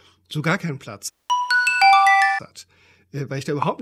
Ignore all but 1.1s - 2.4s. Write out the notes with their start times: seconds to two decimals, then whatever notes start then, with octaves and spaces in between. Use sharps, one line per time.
1.30 B5
1.51 F#6
1.67 E7
1.82 G5
1.93 D6
2.07 B6
2.22 A6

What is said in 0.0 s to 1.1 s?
so gar keinen Platz